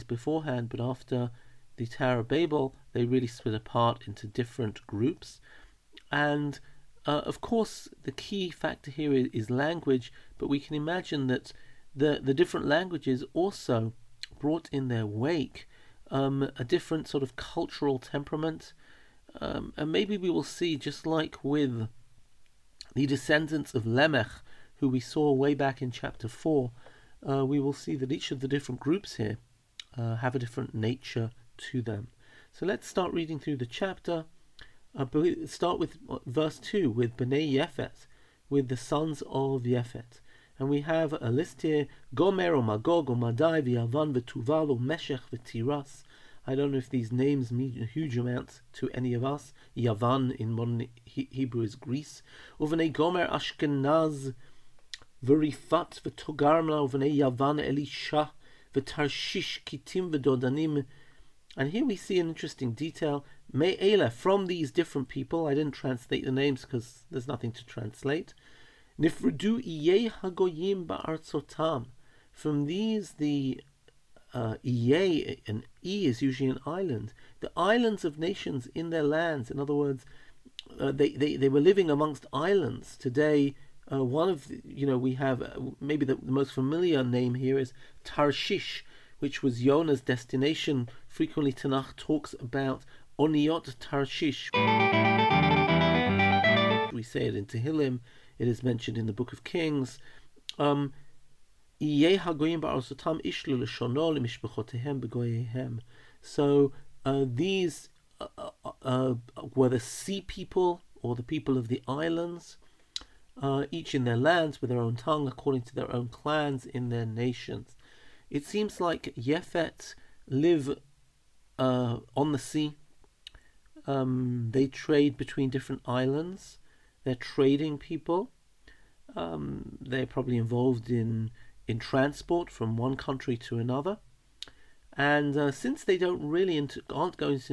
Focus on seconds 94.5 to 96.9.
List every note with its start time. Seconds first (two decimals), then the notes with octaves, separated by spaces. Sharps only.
94.54 A2 G3 B4
94.67 A4
94.80 G4
94.92 A2 G3 E4
95.05 G4
95.18 A4
95.31 E2 D3 G3 G4
95.43 G4
95.51 A4
95.56 G4
95.68 E2 E3 G3 E4
95.81 E4
95.95 B3
96.06 G2 G3
96.19 G4
96.32 G5
96.44 A2 G3 E5
96.57 D5
96.70 A4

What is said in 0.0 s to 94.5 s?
beforehand, but after the Tower of Babel, they really split apart into different groups. And uh, of course, the key factor here is, language, but we can imagine that the, the different languages also brought in their wake um, a different sort of cultural temperament. Um, and maybe we will see, just like with the descendants of Lemech, who we saw way back in chapter 4, uh, we will see that each of the different groups here uh, have a different nature to them. So let's start reading through the chapter. Uh, start with uh, verse 2 with Bnei Yefet, with the sons of Yefet. And we have a list here Gomer, or Magog, or Madai, V'Yavan, V'Tuval, or Meshech, V'Tiras. I don't know if these names mean a huge amount to any of us. Yavan in modern Hebrew is Greece. Uvnei Gomer Ashkenaz Verifat v'togarmla uvnei Yavan Elisha v'tarshish kitim v'dodanim. And here we see an interesting detail. Me'ela, from these different people, I didn't translate the names because there's nothing to translate. Nifrudu iye hagoyim ba'artzotam. From these, the uh, Iye, an E is usually an island. The islands of nations in their lands. In other words, uh, they, they, they were living amongst islands. Today, uh, one of you know we have uh, maybe the, the, most familiar name here is Tarshish, which was Yonah's destination. Frequently, Tanakh talks about Oniot Tarshish.